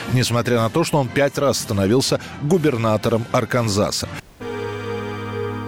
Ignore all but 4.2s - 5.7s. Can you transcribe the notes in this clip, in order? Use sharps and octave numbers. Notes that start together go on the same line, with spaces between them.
G#2 B3 G#4 A#4 D6 G6